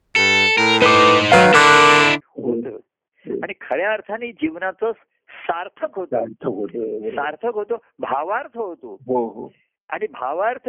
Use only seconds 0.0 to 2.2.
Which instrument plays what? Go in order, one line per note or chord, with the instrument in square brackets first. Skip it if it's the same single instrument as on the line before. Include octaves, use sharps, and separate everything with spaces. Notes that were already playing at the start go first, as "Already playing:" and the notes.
[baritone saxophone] G2 [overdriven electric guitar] A4
[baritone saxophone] A2 [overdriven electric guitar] A#4
[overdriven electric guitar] D#4 C5 [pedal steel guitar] B4 D6
[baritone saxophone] D#3 [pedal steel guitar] F#3 B4 F5
[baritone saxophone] D3 [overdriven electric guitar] D4 E4 [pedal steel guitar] A#4 D6 F#6